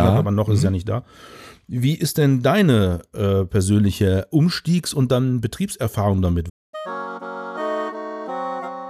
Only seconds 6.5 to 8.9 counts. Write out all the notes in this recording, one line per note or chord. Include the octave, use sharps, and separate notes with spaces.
D#5
F#3 A#3 C#4 C#5
F#3 A#3 C#4
A3 D#4 F#4 D#5
A3 D#4 F#4
F#3 C4 F#4
F#3 C4 F#4 F5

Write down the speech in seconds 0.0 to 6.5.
habe, aber noch ist es ja mhm. nicht da. Wie ist denn deine äh, persönliche Umstiegs- und dann Betriebserfahrung damit?